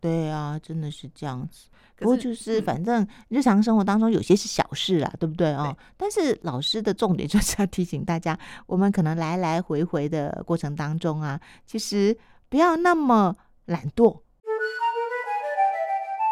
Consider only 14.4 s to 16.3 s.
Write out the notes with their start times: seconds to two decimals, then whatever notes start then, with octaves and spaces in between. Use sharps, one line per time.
14.46 A4
14.60 F#6
14.79 A#5
14.94 A#4
15.08 B4
15.25 G#5
15.42 D5
15.57 G5
15.71 E5
15.86 G5
16.00 G5
16.18 A5